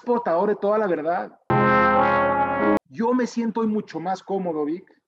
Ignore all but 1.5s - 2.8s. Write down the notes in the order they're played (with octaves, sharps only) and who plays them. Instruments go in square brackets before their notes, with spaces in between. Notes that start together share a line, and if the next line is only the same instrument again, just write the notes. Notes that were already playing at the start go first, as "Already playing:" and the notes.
Already playing: [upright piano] F2 C3 F3 G#3 [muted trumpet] C4
[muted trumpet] C#4
C#4
[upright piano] G#3 D#4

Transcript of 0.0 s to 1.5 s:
portador de toda la verdad.